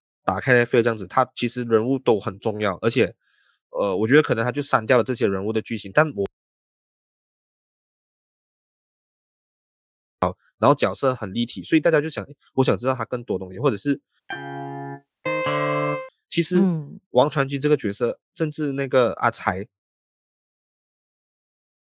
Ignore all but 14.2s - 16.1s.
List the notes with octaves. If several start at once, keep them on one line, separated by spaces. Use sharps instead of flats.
C#3 F4 G5
D#3 C5
D3 C#5 E5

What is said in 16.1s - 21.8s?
其实王传君这个角色，甚至那个阿才，